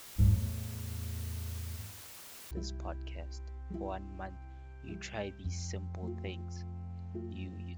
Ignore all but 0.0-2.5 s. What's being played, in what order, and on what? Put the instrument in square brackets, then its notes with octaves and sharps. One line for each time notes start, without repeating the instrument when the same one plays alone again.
[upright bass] E2 A2